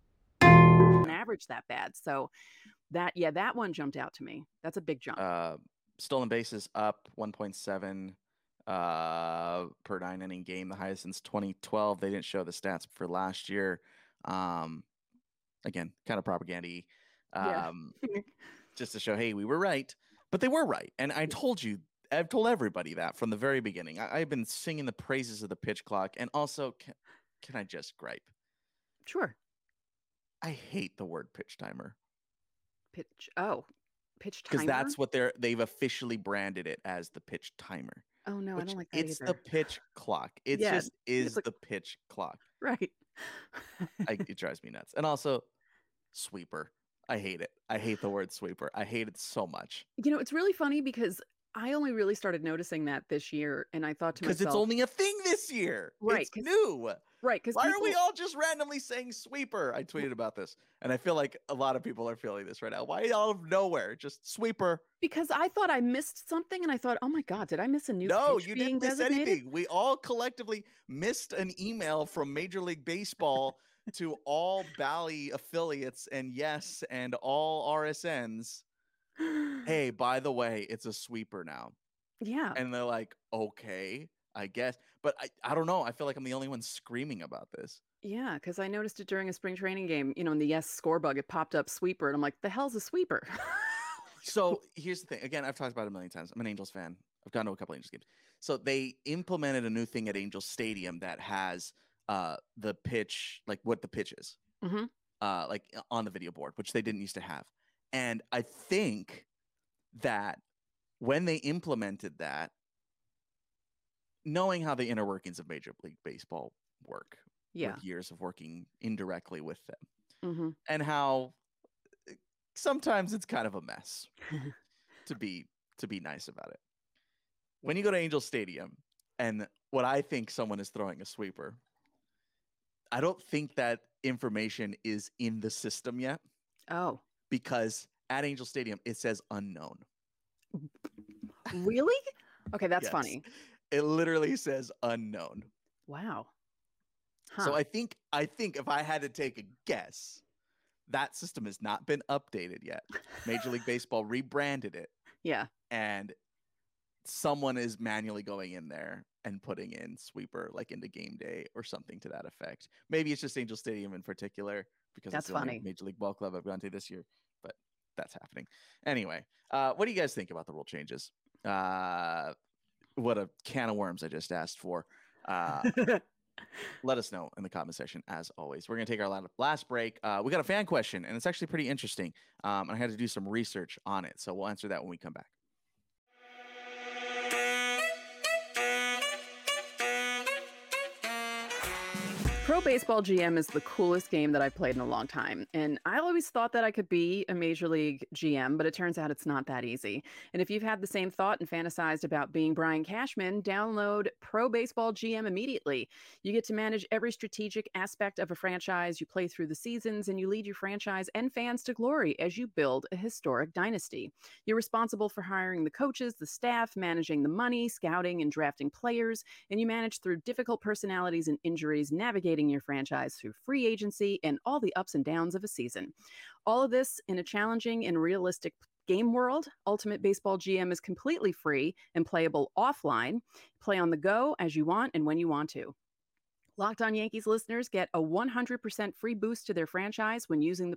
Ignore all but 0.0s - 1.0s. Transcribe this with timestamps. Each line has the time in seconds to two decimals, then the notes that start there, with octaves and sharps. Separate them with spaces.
0.41 E1 F4
0.80 F#4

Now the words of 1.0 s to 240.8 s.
an average that bad. So that yeah, that one jumped out to me. That's a big jump. Uh, stolen bases up 1.7 uh, per nine inning game, the highest since 2012. They didn't show the stats for last year. Um, again, kind of propaganda. Um, yeah. just to show, hey, we were right, but they were right. And I told you, I've told everybody that from the very beginning. I, have been singing the praises of the pitch clock. And also, can, can I just gripe? Sure. I hate the word pitch timer. Pitch. Oh, pitch timer. Because that's what they're they've officially branded it as the pitch timer. Oh no, I don't like that. It's either. the pitch clock. It yeah, just is like, the pitch clock. Right. I, it drives me nuts. And also, sweeper. I hate it. I hate the word sweeper. I hate it so much. You know, it's really funny because I only really started noticing that this year, and I thought to myself, because it's only a thing this year, right? It's new, right? Because why people... are we all just randomly saying sweeper? I tweeted about this, and I feel like a lot of people are feeling this right now. Why out of nowhere, just sweeper? Because I thought I missed something, and I thought, oh my god, did I miss a new? No, you didn't miss designated? anything. We all collectively missed an email from Major League Baseball to all Bally affiliates, and yes, and all RSNs hey, by the way, it's a sweeper now. Yeah. And they're like, okay, I guess. But I, I don't know. I feel like I'm the only one screaming about this. Yeah, because I noticed it during a spring training game. You know, in the yes score bug, it popped up sweeper. And I'm like, the hell's a sweeper? so here's the thing. Again, I've talked about it a million times. I'm an Angels fan. I've gone to a couple Angels games. So they implemented a new thing at Angels Stadium that has uh the pitch, like what the pitch is. Mm-hmm. Uh, like on the video board, which they didn't used to have. And I think that when they implemented that, knowing how the inner workings of Major League Baseball work, yeah, years of working indirectly with them, mm-hmm. and how eh, sometimes it's kind of a mess, to be to be nice about it. When you go to Angel Stadium, and what I think someone is throwing a sweeper, I don't think that information is in the system yet. Oh, because at Angel Stadium it says unknown. Really? Okay, that's yes. funny. It literally says unknown. Wow. Huh. So I think I think if I had to take a guess, that system has not been updated yet. Major League Baseball rebranded it. Yeah. And someone is manually going in there and putting in sweeper like into game day or something to that effect. Maybe it's just Angel Stadium in particular because that's funny. Major League Ball Club I've gone to this year, but that's happening. Anyway, uh, what do you guys think about the rule changes? Uh, what a can of worms I just asked for. Uh, let us know in the comment section as always. We're going to take our last break. Uh, we got a fan question, and it's actually pretty interesting. Um, I had to do some research on it, so we'll answer that when we come back. Pro Baseball GM is the coolest game that I've played in a long time. And I always thought that I could be a Major League GM, but it turns out it's not that easy. And if you've had the same thought and fantasized about being Brian Cashman, download Pro Baseball GM immediately. You get to manage every strategic aspect of a franchise, you play through the seasons, and you lead your franchise and fans to glory as you build a historic dynasty. You're responsible for hiring the coaches, the staff, managing the money, scouting and drafting players, and you manage through difficult personalities and injuries, navigating your franchise through free agency and all the ups and downs of a season. All of this in a challenging and realistic game world. Ultimate Baseball GM is completely free and playable offline. Play on the go as you want and when you want to. Locked On Yankees listeners get a 100% free boost to their franchise when using the